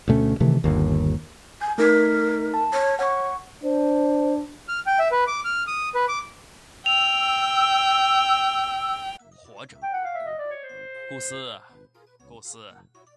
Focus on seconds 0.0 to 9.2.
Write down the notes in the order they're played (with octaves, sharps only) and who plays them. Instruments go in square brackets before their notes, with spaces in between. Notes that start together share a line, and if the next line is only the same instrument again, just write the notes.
[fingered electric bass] D2 B2 A3 C#4
C3 D#3 E3 A3
G1 D#2
[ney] G#5 [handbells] G6
[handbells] A3 D#4 B6 [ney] A#4
[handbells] A5
[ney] C#5
[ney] C#5 [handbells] F#5 C#6
[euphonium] D4 [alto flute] C5
[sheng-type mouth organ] F6
G5
E5
B4
D6
F6
D#6
B4
D6
[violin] G5 [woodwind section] E6 [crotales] F7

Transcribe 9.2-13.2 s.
活着。故事，故事，